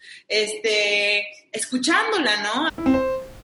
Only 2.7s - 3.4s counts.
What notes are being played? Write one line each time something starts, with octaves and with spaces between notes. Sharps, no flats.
E4
C4
C5